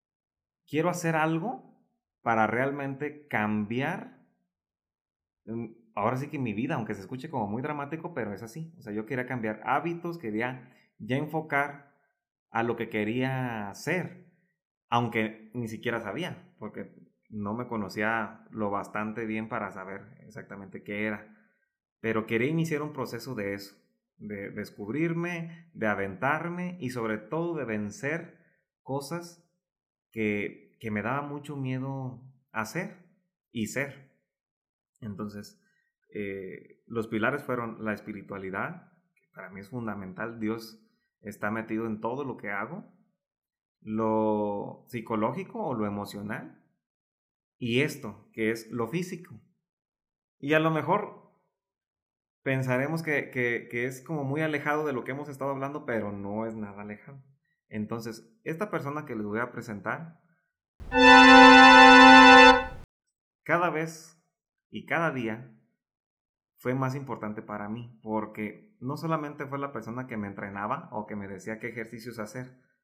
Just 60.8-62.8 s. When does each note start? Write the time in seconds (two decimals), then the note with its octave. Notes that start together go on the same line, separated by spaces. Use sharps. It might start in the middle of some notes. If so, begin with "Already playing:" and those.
60.94 C4 B4 A5